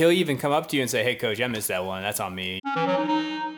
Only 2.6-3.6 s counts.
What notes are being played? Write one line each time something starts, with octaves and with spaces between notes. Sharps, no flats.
C#4
E3
F#3
D#4
D#4